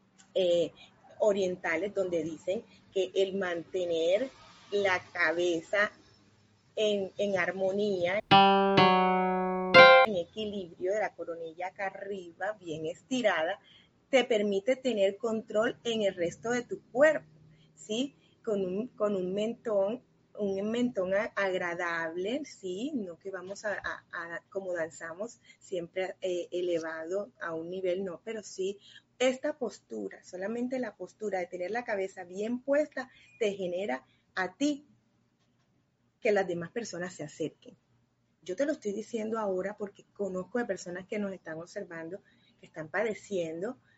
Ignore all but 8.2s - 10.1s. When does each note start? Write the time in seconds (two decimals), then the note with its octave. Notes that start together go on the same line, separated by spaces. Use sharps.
8.31 G3
8.77 F#3
9.74 C5 F5 G5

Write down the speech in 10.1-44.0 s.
en equilibrio de la coronilla acá arriba, bien estirada, te permite tener control en el resto de tu cuerpo, ¿sí? Con un, con un mentón, un mentón agradable, ¿sí? No que vamos a, como danzamos, siempre eh, elevado a un nivel, no, pero sí esta postura, solamente la postura de tener la cabeza bien puesta, te genera a ti que las demás personas se acerquen. Yo te lo estoy diciendo ahora porque conozco de personas que nos están observando, que están padeciendo